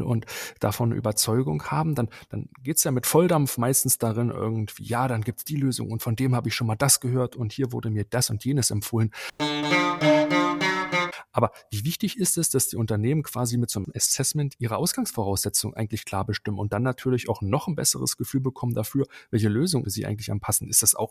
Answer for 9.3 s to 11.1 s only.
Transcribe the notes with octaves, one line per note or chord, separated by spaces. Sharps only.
D3
D3
F3
D3
F3
F#3
F3